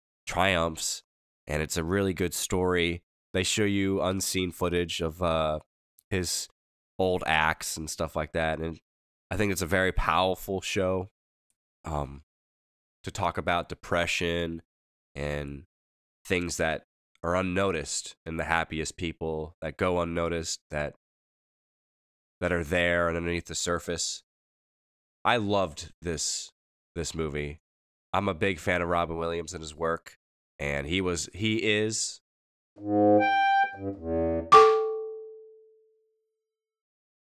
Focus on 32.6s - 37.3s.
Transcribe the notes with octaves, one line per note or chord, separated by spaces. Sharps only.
G#2
G5
G2
E2
A4 G5 C#6 D6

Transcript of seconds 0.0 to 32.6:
triumphs, and it's a really good story. They show you unseen footage of uh, his old acts and stuff like that, and I think it's a very powerful show. Um, to talk about depression and things that are unnoticed and the happiest people that go unnoticed that that are there and underneath the surface. I loved this this movie. I'm a big fan of Robin Williams and his work, and he was he is